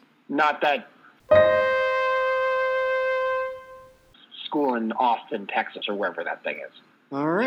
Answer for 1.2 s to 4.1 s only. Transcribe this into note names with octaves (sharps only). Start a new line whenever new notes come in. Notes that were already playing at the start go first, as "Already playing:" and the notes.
C5 D#5 A#6